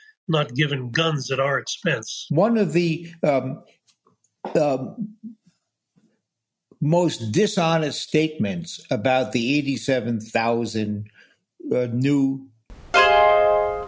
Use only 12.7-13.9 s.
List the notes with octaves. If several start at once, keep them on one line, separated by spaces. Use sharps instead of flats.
G#4 C5 D#5 F5